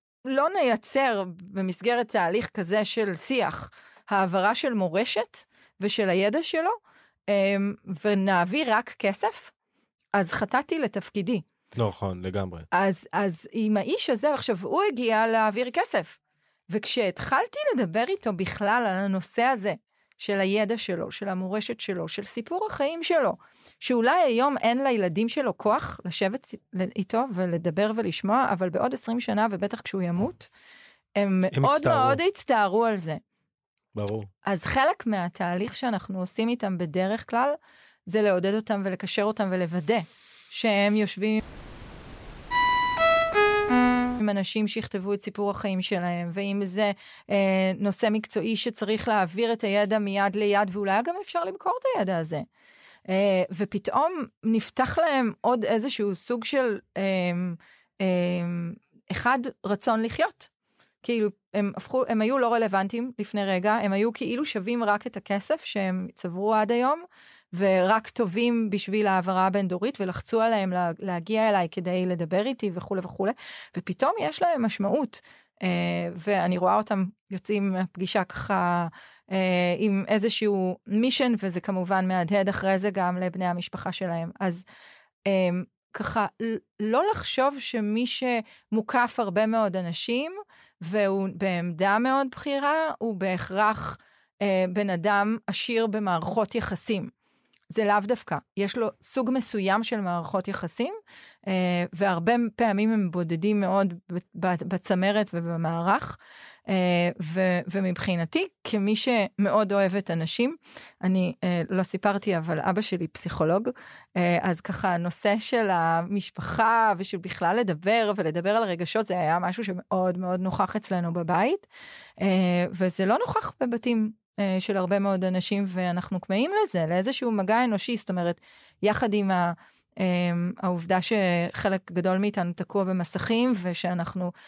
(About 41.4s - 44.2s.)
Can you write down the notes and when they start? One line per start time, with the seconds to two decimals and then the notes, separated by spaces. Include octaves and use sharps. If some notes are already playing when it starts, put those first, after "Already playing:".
42.52 B5
42.99 E5
43.34 G#4
43.69 B3